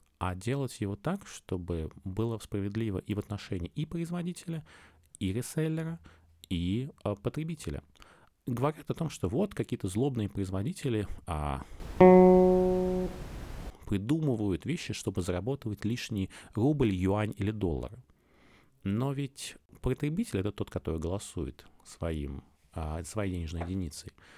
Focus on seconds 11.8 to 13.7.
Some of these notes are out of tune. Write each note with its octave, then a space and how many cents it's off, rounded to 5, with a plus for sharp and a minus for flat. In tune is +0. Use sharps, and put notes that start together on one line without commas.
F#3 -15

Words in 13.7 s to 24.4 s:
придумывают вещи, чтобы заработать лишний рубль, юань или доллар. Но ведь потребитель это тот, который голосует своим, а, своей денежной единицей.